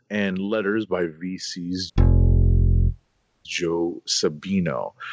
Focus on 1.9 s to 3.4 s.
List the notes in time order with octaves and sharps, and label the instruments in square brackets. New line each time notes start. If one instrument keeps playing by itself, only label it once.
[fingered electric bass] F1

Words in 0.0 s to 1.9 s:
and letters by VC's